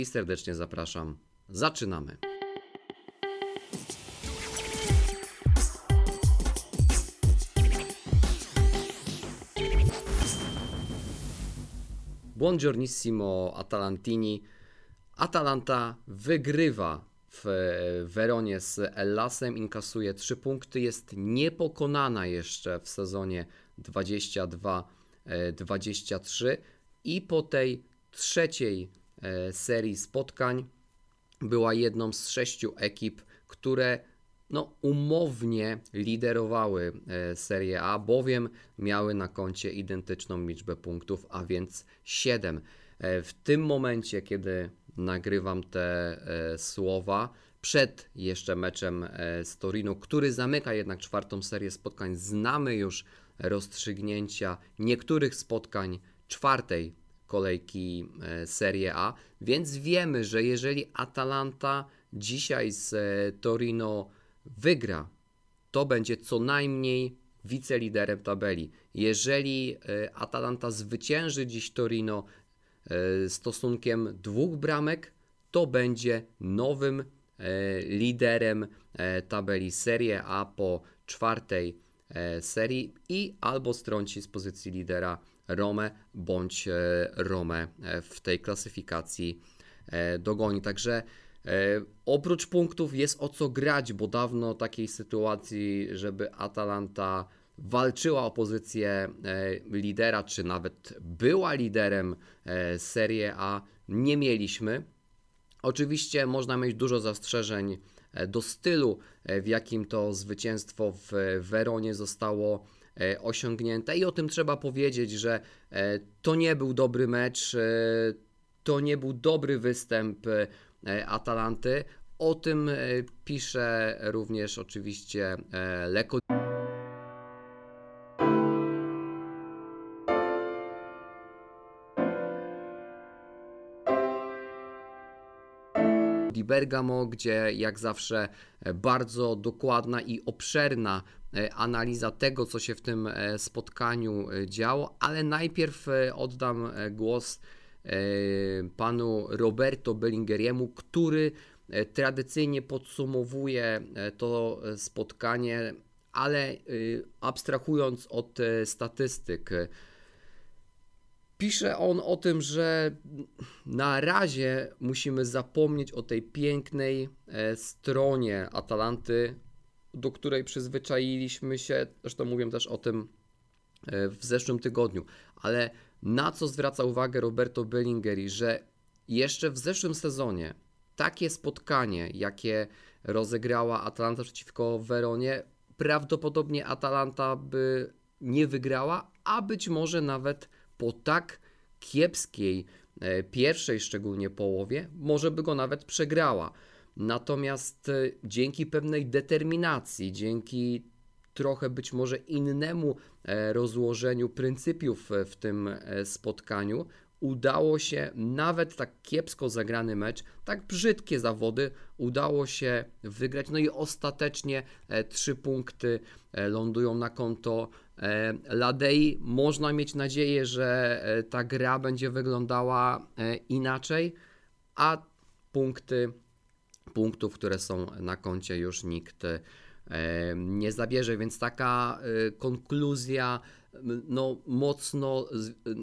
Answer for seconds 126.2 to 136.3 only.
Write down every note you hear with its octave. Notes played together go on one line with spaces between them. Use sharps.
B2 B3 D4
D3 A3 E4 G4 B4
C4 F4 A4 D5 F5
F3 B3 D4 F4 C5
C4 G4 C5 E5
E3 A3 D4 A4 E5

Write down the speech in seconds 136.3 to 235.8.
di Bergamo, gdzie jak zawsze bardzo dokładna i obszerna analiza tego, co się w tym spotkaniu działo, ale najpierw oddam głos panu Roberto Bellingeriemu, który tradycyjnie podsumowuje to spotkanie, ale abstrahując od statystyk. Pisze on o tym, że na razie musimy zapomnieć o tej pięknej e, stronie Atalanty, do której przyzwyczailiśmy się, zresztą mówiłem też o tym e, w zeszłym tygodniu, ale na co zwraca uwagę Roberto Bellingeri, że jeszcze w zeszłym sezonie takie spotkanie, jakie rozegrała Atalanta przeciwko Weronie, prawdopodobnie Atalanta by nie wygrała, a być może nawet po tak kiepskiej e, pierwszej szczególnie połowie, może by go nawet przegrała. Natomiast e, dzięki pewnej determinacji, dzięki trochę być może innemu e, rozłożeniu pryncypiów w tym spotkaniu, udało się nawet tak kiepsko zagrany mecz, tak brzydkie zawody, udało się wygrać. No i ostatecznie e, trzy punkty e, lądują na konto e, Ladei. Można mieć nadzieję, że ta gra będzie wyglądała inaczej, a punkty punktów, które są na koncie już nikt nie zabierze, więc taka konkluzja no, mocno